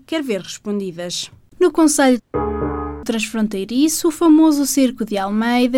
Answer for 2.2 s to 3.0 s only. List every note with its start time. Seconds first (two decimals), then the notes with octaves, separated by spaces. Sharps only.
2.34 D2 G#4
2.61 D3